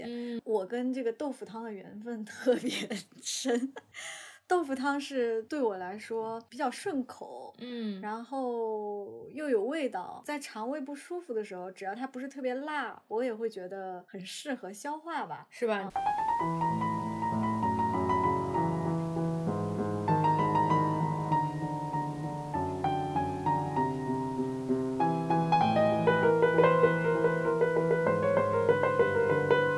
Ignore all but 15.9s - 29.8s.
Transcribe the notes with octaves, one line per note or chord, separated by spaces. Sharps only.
G5
G#5
A5
A#5
E3 B5
A#5
A2
B5
A2
A#5
A2
B5
F#2 A#5
A#5
F#2 B5
B5
C#3 B5
E3 A#5
E3
E3
G#2
G#2
D#3 A5
A#5
G#2 B5
A#5
D#3 B5
D#3
D3 A#5
D3
D3 A#5
D3
F#2 A5
D3 G5
F#2 G#5
D3 A#5
C3 A#5
C3
C3
C3
E3 G#5
E3 G#5
G#5
A2 G5
D#5
E3
B4
E3 A#4
B4
E3 B4
C5
E3 B4
A#4
E3
B4
E3 A#4
B4
E3 B4
B4
G#2 C5
C#5
G#2 C5
A#4
D3 B4
C5
G2 B4
A#4
D3 B4
B4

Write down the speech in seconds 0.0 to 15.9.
嗯，我跟这个豆腐汤的缘分特别深。豆腐汤是对我来说比较顺口，嗯，然后又有味道，在肠胃不舒服的时候，只要它不是特别辣，我也会觉得很适合消化吧，是吧？